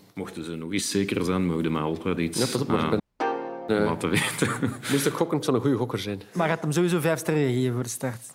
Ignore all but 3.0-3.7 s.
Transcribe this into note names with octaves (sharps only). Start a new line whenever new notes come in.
C#3 F3 A#3 G4